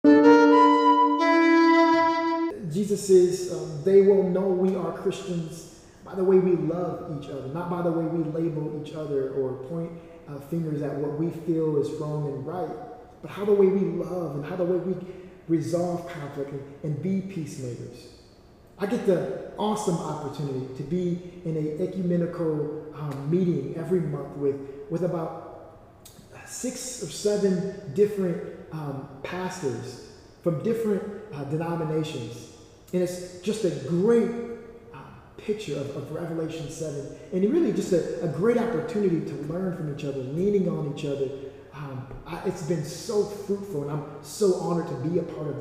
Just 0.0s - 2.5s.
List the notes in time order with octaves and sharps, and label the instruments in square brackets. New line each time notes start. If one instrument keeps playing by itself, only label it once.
[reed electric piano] D4 [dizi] A4
[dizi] A#4
B5
E4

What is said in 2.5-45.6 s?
Jesus says um, they will know we are Christians by the way we love each other, not by the way we label each other or point uh, fingers at what we feel is wrong and right, but how the way we love and how the way we resolve conflict and, and be peacemakers. I get the awesome opportunity to be in a ecumenical um, meeting every month with, with about six or seven different um, pastors from different uh, denominations. And it's just a great picture of, of, Revelation 7. And really just a, a, great opportunity to learn from each other, leaning on each other. Um, I, it's been so fruitful, and I'm so honored to be a part of